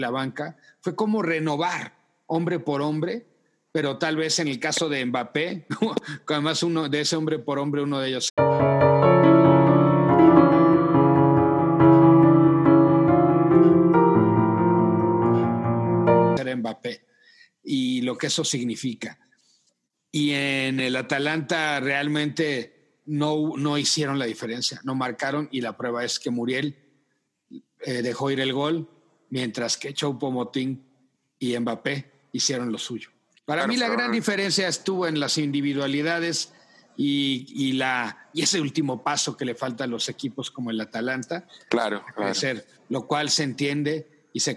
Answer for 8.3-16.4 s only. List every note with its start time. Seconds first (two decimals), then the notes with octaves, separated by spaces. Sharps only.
8.38 C#3 A#4 D5
8.59 C#3 C#5 E5
8.81 C#3 A#4 D5
9.02 F3 A4 C#5
9.23 F3 C#4 E4
9.45 C#3
9.66 F3 D4
9.88 F3
10.09 C#3 F4
10.19 E4
10.27 E3 D4
10.36 C#4 E4
10.52 E3
10.73 E3
10.94 C#3
11.16 C#3
11.37 C#3
11.58 E3
11.80 C#3 C#4 E4
12.01 E3
12.23 E3 D4
12.44 E3
12.65 C#3 C#4 E4
12.87 E3
13.08 C#3 D4 F4
13.29 E3
13.51 F3 E4 G4
13.72 F3
13.93 F3 G4 A#4
14.15 A2
14.36 A2
14.57 F3
14.79 A2
15.00 F3
15.22 A#2
15.43 A#2
15.64 A#2
15.86 F3
16.07 F3 A#4 D5